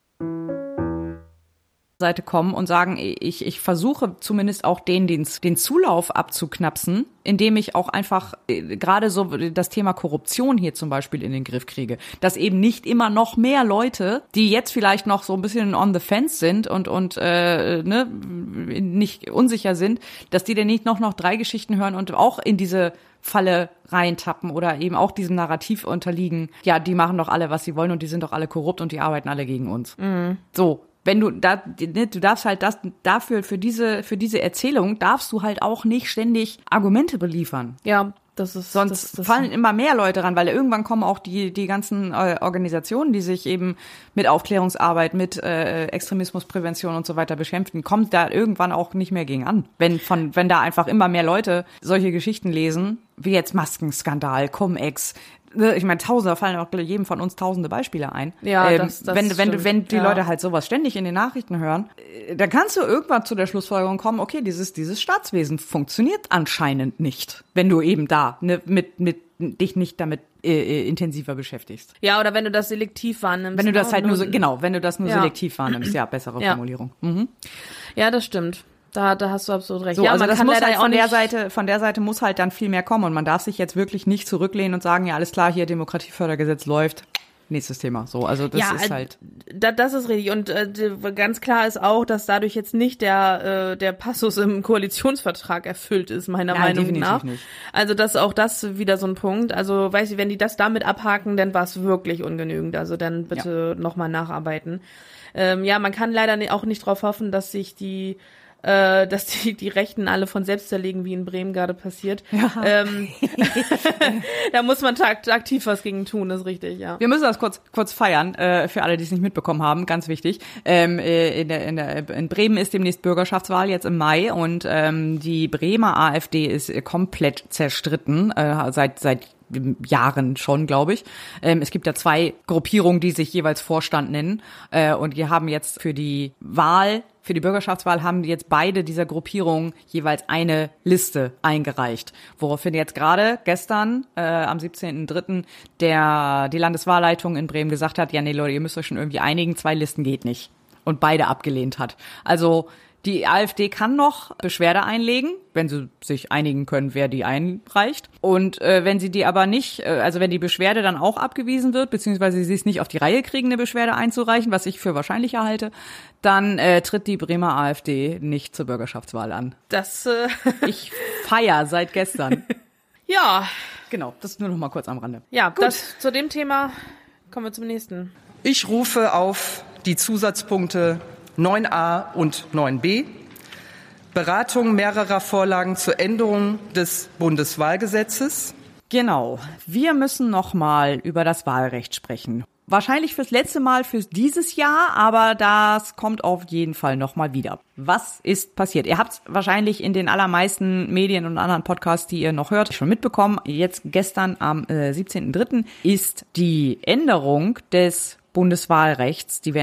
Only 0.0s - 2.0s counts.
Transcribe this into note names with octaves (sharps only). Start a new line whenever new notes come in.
E3
C#4
E2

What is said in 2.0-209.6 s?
Seite kommen und sagen, ich, ich versuche zumindest auch den, den, den Zulauf abzuknapsen, indem ich auch einfach äh, gerade so das Thema Korruption hier zum Beispiel in den Griff kriege. Dass eben nicht immer noch mehr Leute, die jetzt vielleicht noch so ein bisschen on the fence sind und, und äh, ne, nicht unsicher sind, dass die denn nicht noch, noch drei Geschichten hören und auch in diese Falle reintappen oder eben auch diesem Narrativ unterliegen. Ja, die machen doch alle, was sie wollen und die sind doch alle korrupt und die arbeiten alle gegen uns. Mhm. So, wenn du da, ne, du darfst halt das dafür für diese für diese Erzählung darfst du halt auch nicht ständig Argumente beliefern. Ja, das ist sonst das, das fallen immer mehr Leute ran, weil irgendwann kommen auch die die ganzen äh, Organisationen, die sich eben mit Aufklärungsarbeit, mit äh, Extremismusprävention und so weiter beschäftigen, kommt da irgendwann auch nicht mehr gegen an. Wenn von wenn da einfach immer mehr Leute solche Geschichten lesen, wie jetzt Maskenskandal, Cum-Ex, ich meine, Tausende fallen auch jedem von uns tausende Beispiele ein. Ja, ähm, das, das wenn, wenn, stimmt. wenn die ja. Leute halt sowas ständig in den Nachrichten hören, äh, dann kannst du irgendwann zu der Schlussfolgerung kommen, okay, dieses, dieses Staatswesen funktioniert anscheinend nicht, wenn du eben da ne, mit, mit dich nicht damit äh, äh intensiver beschäftigst. Ja, oder wenn du das selektiv wahrnimmst. Wenn du das halt nur so, genau, wenn du das nur ja. selektiv wahrnimmst, ja, bessere ja. Formulierung. Mhm. Ja, das stimmt. Da, da hast du absolut recht. So, ja, also das muss halt von der Seite, von der Seite muss halt dann viel mehr kommen und man darf sich jetzt wirklich nicht zurücklehnen und sagen, ja, alles klar, hier Demokratiefördergesetz läuft. Nächstes Thema. So, also das ja, ist äh, halt. Da, das ist richtig. Und äh, ganz klar ist auch, dass dadurch jetzt nicht der äh, der Passus im Koalitionsvertrag erfüllt ist, meiner Nein, Meinung nach. Nicht. Also das auch das wieder so ein Punkt. Also weiß ich, wenn die das damit abhaken, dann war es wirklich ungenügend. Also dann bitte ja. nochmal nacharbeiten. Ähm, ja, man kann leider auch nicht darauf hoffen, dass sich die äh, dass die, die Rechten alle von selbst zerlegen, wie in Bremen gerade passiert. Ja. Ähm, da muss man takt, aktiv was gegen tun, ist richtig, ja. Wir müssen das kurz, kurz feiern, äh, für alle, die es nicht mitbekommen haben, ganz wichtig. Ähm, äh, in, der, in, der, in Bremen ist demnächst Bürgerschaftswahl jetzt im Mai und ähm, die Bremer AfD ist komplett zerstritten, äh, seit, seit Jahren schon, glaube ich. Ähm, es gibt da zwei Gruppierungen, die sich jeweils Vorstand nennen. Äh, und wir haben jetzt für die Wahl, für die Bürgerschaftswahl haben jetzt beide dieser Gruppierungen jeweils eine Liste eingereicht. Woraufhin jetzt gerade gestern, äh, am 17.03., der, die Landeswahlleitung in Bremen gesagt hat, ja, nee, Leute, ihr müsst euch schon irgendwie einigen, zwei Listen geht nicht. Und beide abgelehnt hat. Also, Die AfD kann noch Beschwerde einlegen, wenn sie sich einigen können, wer die einreicht. Und äh, wenn sie die aber nicht, äh, also wenn die Beschwerde dann auch abgewiesen wird, beziehungsweise sie es nicht auf die Reihe kriegen, eine Beschwerde einzureichen, was ich für wahrscheinlich halte, dann äh, tritt die Bremer AfD nicht zur Bürgerschaftswahl an. Das, äh, Ich feier seit gestern. ja, genau, das nur noch mal kurz am Rande. ja, das, zu dem Thema kommen wir zum nächsten. Ich rufe auf die Zusatzpunkte 9a und 9b. Beratung mehrerer Vorlagen zur Änderung des Bundeswahlgesetzes. Genau. Wir müssen noch mal über das Wahlrecht sprechen. Wahrscheinlich fürs letzte Mal für dieses Jahr, aber das kommt auf jeden Fall noch mal wieder. Was ist passiert? Ihr habt wahrscheinlich in den allermeisten Medien und anderen Podcasts, die ihr noch hört, schon mitbekommen. Jetzt gestern am äh, 17.03. ist die Änderung des Bundeswahlrechts, die wir